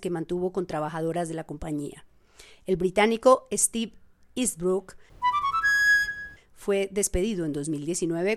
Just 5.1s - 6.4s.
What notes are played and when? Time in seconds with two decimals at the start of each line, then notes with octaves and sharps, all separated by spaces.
5.23 B5
5.33 D6
5.43 C#6
5.53 E6
5.63 G#6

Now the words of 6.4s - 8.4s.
fue despedido en 2019